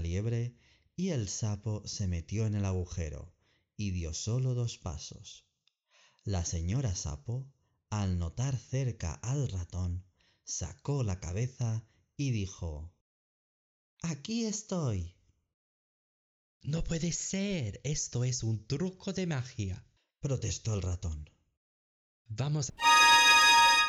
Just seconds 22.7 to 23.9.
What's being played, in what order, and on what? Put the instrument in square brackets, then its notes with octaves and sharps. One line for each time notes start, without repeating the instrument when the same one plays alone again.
[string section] A#5 D#6 G#6